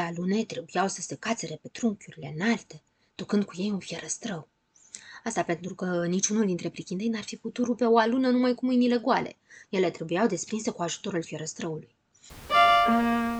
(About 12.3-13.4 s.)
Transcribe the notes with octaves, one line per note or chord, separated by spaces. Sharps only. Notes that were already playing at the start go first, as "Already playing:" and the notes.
D5 F5
A#3